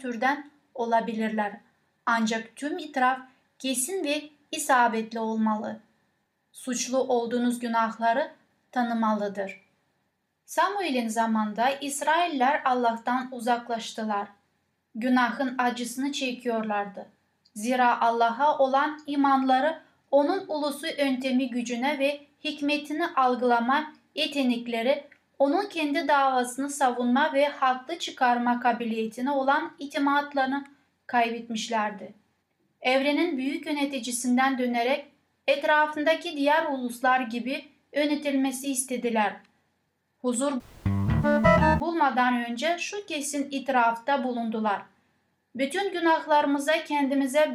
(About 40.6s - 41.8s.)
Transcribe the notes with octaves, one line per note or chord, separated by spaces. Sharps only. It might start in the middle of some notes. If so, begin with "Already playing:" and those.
G2
D2 A2 D#3
A3 D4
F#1 F3 F#3 D#5 E5 B5
D#2 E3 A3 D#4 A5